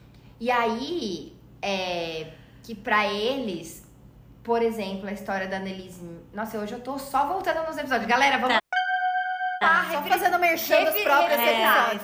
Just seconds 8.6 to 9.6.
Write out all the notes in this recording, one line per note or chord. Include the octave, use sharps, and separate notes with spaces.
F#5 G6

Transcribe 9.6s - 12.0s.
lá, Só refri- fazendo merchan dos próprios é, episódios.